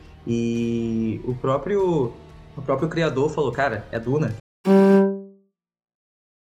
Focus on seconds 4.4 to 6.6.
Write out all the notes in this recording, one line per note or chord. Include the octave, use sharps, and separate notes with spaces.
G3